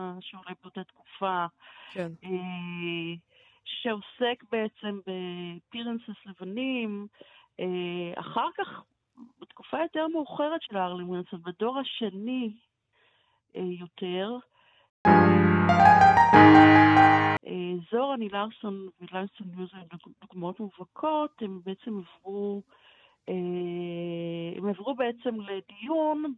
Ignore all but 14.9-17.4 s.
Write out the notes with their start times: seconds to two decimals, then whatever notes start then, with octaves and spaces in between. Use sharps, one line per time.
15.05 G2 F3 G#3 G#5
15.69 F5
15.80 G5
15.85 G#5
16.01 G5
16.17 A#5
16.33 G#2 D#3 G#3 G#5
16.55 G5
16.75 G#5
16.97 G5